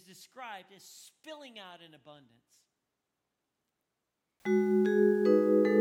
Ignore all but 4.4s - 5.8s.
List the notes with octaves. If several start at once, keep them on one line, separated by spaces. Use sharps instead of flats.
G#3 F#4
F#4 G#4
D#4 B4
G#3 A4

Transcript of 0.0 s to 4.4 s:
described as spilling out in abundance.